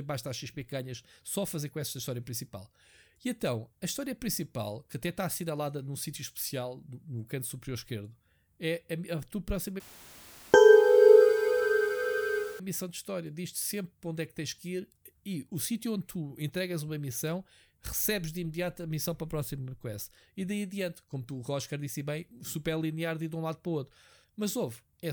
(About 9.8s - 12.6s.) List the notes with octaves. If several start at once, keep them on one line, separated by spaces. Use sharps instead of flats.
G#4 A4 B4 G6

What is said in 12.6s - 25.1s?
missão de história. Diz-te sempre para onde é que tens que ir e o sítio onde tu entregas uma missão, recebes de imediato a missão para a próxima quest. E daí adiante, como tu, o Oscar disse bem, super linear de de um lado para o outro. Mas houve, é